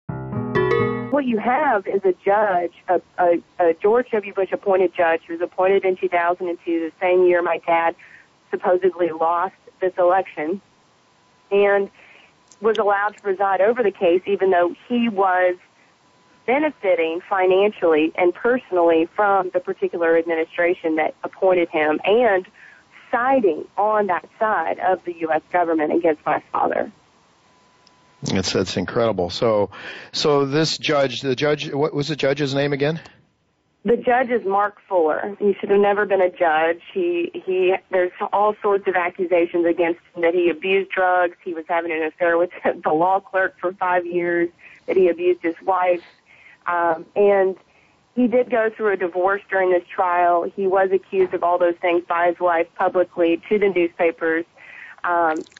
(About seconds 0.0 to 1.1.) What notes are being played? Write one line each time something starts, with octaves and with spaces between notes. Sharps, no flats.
C2
B2 G#3
C2 F#4 G#4
G#4 A#4
B2 G#3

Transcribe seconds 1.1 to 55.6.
what you have is a judge, a, a, a George W. Bush appointed judge who was appointed in 2002, the same year my dad supposedly lost this election and was allowed to preside over the case even though he was benefiting financially and personally from the particular administration that appointed him and siding on that side of the U.S. government against my father. It's that's incredible. So, so this judge, the judge, what was the judge's name again? The judge is Mark Fuller. He should have never been a judge. He he. There's all sorts of accusations against him that he abused drugs. He was having an affair with the law clerk for five years. That he abused his wife, um, and he did go through a divorce during this trial. He was accused of all those things by his wife publicly to the newspapers. Um,